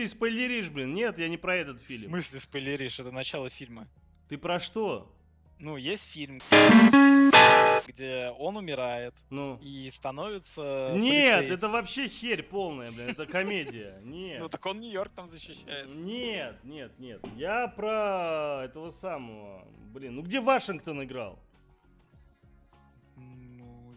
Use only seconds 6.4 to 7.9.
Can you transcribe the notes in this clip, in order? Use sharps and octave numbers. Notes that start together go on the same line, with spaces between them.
D#4 G#4 D5 D#5
G3 A3 A#3
C#4
G4 A4 B4 D#5 G#5 A5